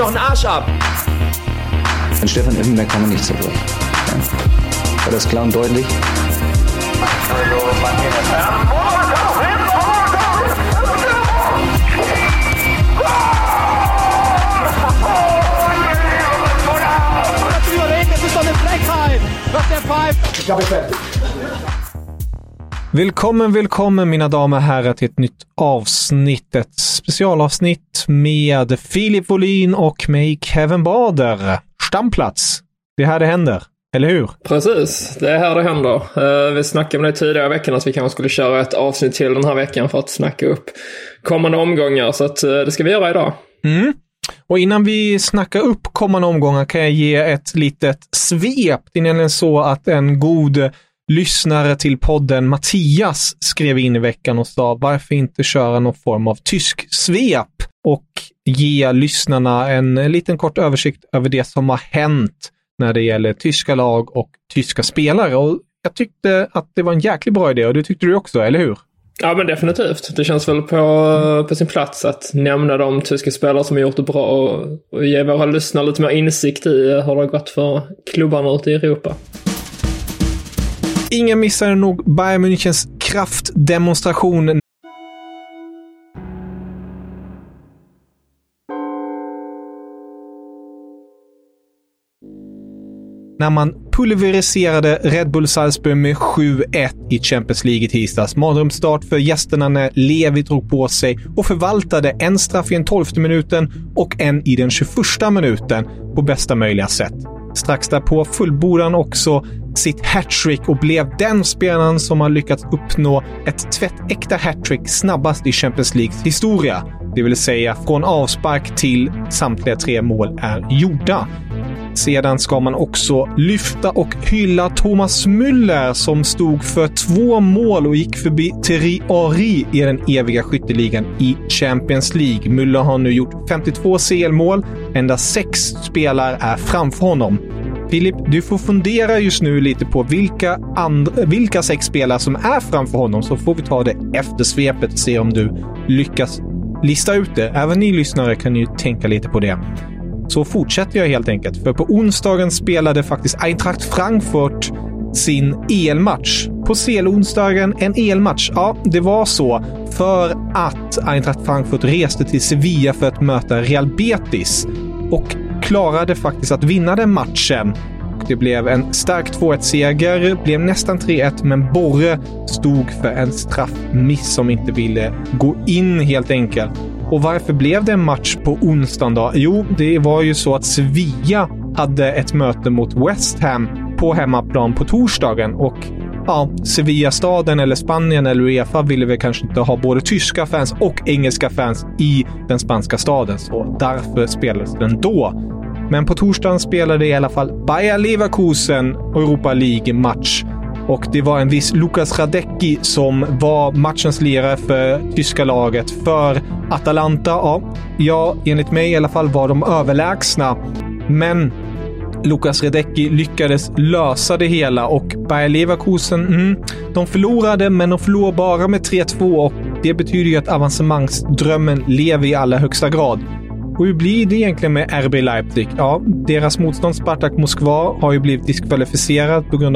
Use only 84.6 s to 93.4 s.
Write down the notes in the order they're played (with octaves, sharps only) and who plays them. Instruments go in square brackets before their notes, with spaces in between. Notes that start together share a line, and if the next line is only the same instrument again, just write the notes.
[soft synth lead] E4 [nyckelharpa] F#5
[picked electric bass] G#1 C#2 F#3
[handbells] D4 G#4 B4 C5 F#5 C6
[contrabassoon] G#1